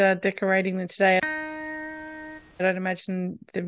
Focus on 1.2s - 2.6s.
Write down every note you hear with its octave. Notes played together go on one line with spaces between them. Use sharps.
D#4